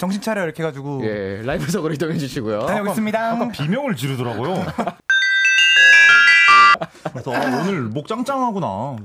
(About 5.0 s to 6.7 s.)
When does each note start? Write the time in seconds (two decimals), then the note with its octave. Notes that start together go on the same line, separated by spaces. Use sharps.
5.10 G6
5.22 B6
5.45 E7
5.58 F7
5.76 G#6
5.93 D7
6.09 F6
6.27 B6
6.48 D6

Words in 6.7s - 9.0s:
그래서 아, 오늘 목 짱짱하구나.